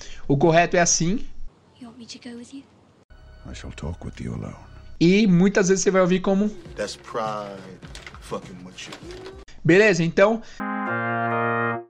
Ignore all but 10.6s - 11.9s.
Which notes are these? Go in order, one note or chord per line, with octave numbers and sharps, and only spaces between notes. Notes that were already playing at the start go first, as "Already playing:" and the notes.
Already playing: G#3 C4
A#2 A#3 F4 C5 F5
A#4 D#5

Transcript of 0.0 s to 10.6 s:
O correto é assim. You want me to go with you? I shall talk with you alone. E muitas vezes você vai ouvir como That's pride fucking with you. Beleza? Então,